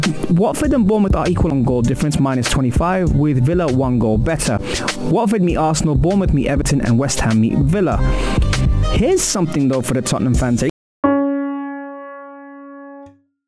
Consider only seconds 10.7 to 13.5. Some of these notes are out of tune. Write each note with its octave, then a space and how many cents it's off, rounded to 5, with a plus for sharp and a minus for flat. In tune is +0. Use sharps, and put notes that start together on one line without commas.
C#4 +15